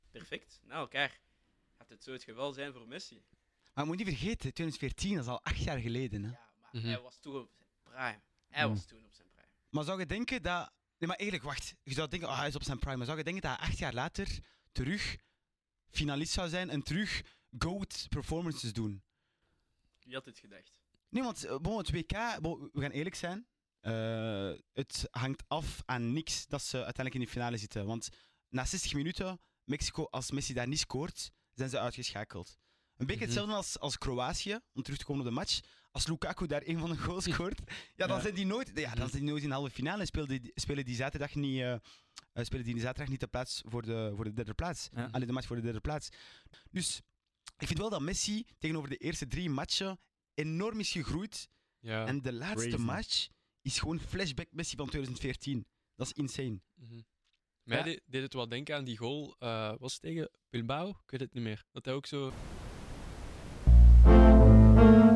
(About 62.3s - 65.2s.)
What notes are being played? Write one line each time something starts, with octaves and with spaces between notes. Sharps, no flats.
A#1
F3 A3 C4
A2
A3 A#3